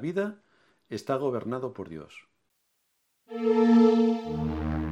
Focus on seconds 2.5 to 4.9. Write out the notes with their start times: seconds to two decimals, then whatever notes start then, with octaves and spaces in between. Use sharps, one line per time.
3.26 A#3 A4
4.24 D#2